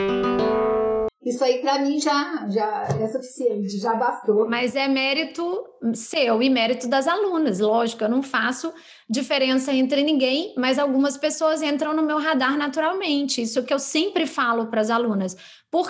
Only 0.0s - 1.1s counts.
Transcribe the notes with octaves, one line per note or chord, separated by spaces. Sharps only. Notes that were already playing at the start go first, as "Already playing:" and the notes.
Already playing: G3
B3
B3
A3